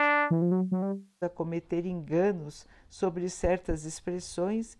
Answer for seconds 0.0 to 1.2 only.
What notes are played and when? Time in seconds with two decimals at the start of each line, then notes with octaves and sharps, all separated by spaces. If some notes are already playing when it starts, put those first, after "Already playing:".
Already playing: D4
0.30 E3
0.42 F3
0.51 F#3
0.72 F#3
0.82 G3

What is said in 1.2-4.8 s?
a cometer enganos sobre certas expressões